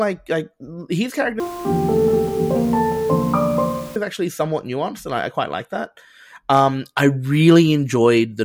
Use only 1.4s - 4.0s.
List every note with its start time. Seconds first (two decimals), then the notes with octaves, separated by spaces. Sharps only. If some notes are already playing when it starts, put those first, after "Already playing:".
Already playing: F4
1.65 E2 D3 F3 A#3 G4
1.88 A3 A4
2.08 A4
2.13 G4
2.28 A4
2.37 E2 D3 F3 A#3 G4
2.50 C5
2.55 A#3 A#4
2.73 A4 A5
2.91 A4 A5
3.09 E2 D3 F3 A#3 C5 C6
3.33 D5 D6
3.58 C5 C6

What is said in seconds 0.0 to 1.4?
like like his character